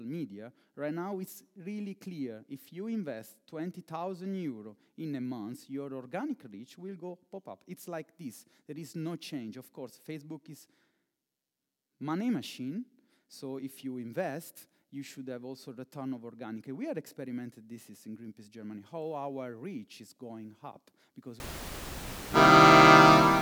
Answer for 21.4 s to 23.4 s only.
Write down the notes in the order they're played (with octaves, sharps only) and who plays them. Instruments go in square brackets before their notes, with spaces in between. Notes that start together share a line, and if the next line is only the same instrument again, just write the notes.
[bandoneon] C3 A#3 E4 [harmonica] D#3 G3